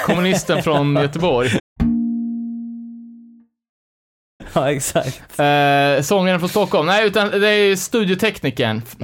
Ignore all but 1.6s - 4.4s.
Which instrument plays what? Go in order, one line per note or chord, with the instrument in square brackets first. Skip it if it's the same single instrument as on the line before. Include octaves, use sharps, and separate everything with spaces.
[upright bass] A#3 D4